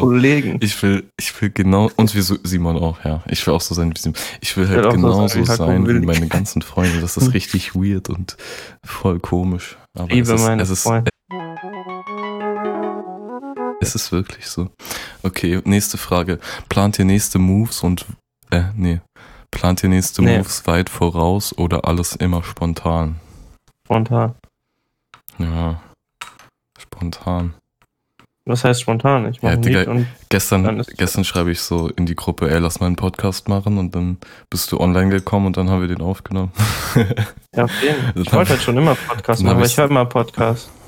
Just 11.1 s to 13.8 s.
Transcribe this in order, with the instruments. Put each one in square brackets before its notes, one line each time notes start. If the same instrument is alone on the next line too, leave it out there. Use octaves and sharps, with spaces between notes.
[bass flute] F#3 [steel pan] B5
[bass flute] E3 [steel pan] G#5
[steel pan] G#5
[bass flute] F#3
G#3
[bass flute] F#3 [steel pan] B5
[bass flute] F#3 [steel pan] C#6
[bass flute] G#3 [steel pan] C#6
[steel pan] C#6
B5
G#4
G#4
F#4
E4
F#4
[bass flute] F#3
G#3
B3
C#4
[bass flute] B3 [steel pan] G#4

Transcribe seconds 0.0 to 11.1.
Rap-Kollegen. Ich will, ich will genau, und wie so- Simon auch, ja. Ich will auch so sein wie Simon. Ich will will halt so genauso sein wie Haku sein wie Willi. meine ganzen Freunde. Das ist richtig weird und voll komisch. Aber Liebe es ist, meine es, ist, Freunde.